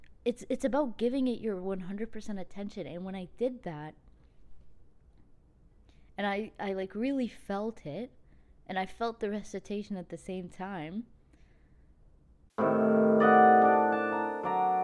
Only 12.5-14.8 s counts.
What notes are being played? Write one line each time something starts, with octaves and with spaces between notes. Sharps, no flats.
A2 C3 D#3
D5 D#5 F#5
D4 D5
A5
A#5
F#3 D5 A#5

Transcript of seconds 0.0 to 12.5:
it's it's about giving it your 100% attention and when I did that and I I like really felt it and I felt the recitation at the same time